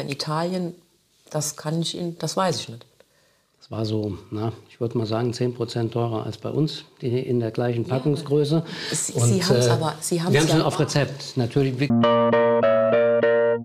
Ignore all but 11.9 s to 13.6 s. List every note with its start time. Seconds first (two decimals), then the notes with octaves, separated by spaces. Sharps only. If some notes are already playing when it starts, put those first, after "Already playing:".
Already playing: A#2
12.03 A#4 D5
12.33 A#4 D5
12.63 C#5 E5
12.92 A#4 D5
13.23 A#4 D5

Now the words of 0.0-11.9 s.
in Italien. Das kann ich Ihnen, das weiß ich nicht. Das war so, na, ich würde mal sagen, 10 Prozent teurer als bei uns, in der gleichen Packungsgröße. Ja, Sie, Sie haben es äh, aber, Sie haben es ja auf Rezept. Natürlich,